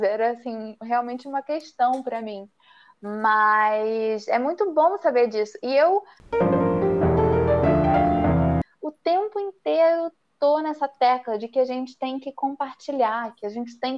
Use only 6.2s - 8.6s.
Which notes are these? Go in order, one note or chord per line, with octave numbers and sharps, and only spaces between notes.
A#4
A1 G2 F3 C5
C5
A#4
G4
E1 E2 E3 G4
A4
A#4
D5
D2 D3 F3 E5
G5
F5
E2 C3 E3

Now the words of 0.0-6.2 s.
Era assim, realmente uma questão para mim. Mas é muito bom saber disso. E eu